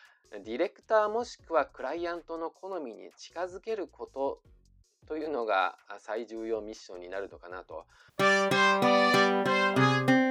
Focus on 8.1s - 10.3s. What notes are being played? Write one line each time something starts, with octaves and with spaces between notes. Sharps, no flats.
G3 D5
G3 C5
B3 D5
G3
G3 C5
C3 G#4
C4